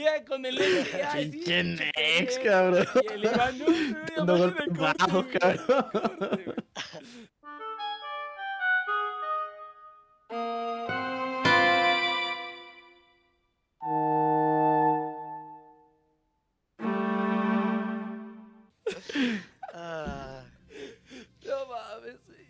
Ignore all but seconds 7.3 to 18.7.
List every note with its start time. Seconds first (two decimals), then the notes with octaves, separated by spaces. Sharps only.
7.45 D4
7.60 A4
7.79 G#5
8.03 D5
8.38 G5
8.60 F#5
8.88 G#4
9.22 D#5
10.30 A#3 D#6
10.89 C4 C5 F#5
11.45 F4 B4 B5 D6
13.83 D#3 F#5 A5
16.80 G3 A3